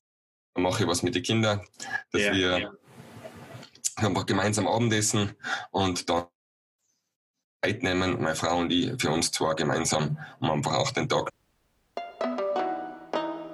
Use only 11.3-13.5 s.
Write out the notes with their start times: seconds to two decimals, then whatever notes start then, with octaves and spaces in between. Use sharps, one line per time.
11.97 F5
12.21 B3 E5
12.38 G3
12.56 E3 D#4 F#4
13.13 E3 D#4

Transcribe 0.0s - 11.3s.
mache ich was mit den Kindern, dass ja, wir ja. einfach gemeinsam Abendessen und dann Zeit nehmen, meine Frau und ich, für uns zwar gemeinsam, um einfach auch den Tag